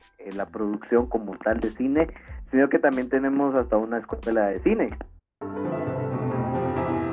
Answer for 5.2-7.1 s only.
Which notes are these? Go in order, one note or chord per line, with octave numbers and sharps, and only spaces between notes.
G2 A4
B4
D3 F3 C4
E5
C2 A4
B2 A3 C4
F2 G4
C3 F3 C4
E2 E4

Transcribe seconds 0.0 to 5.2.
eh, la producción como tal de cine, sino que también tenemos hasta una escuela de cine,